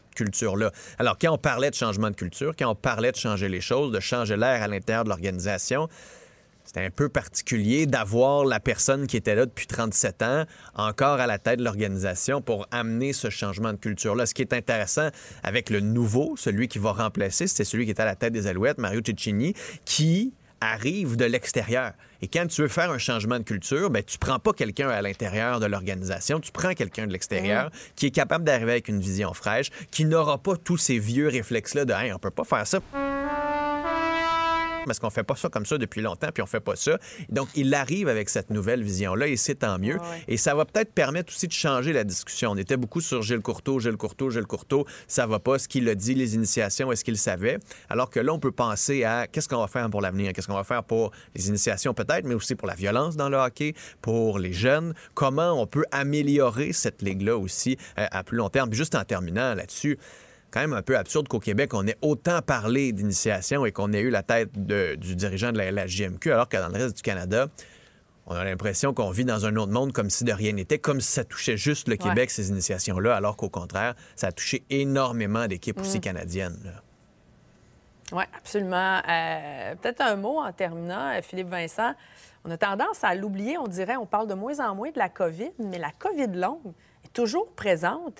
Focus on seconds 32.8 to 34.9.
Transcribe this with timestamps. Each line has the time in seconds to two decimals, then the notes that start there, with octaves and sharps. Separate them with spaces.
32.93 C#4
33.24 D4
33.85 E4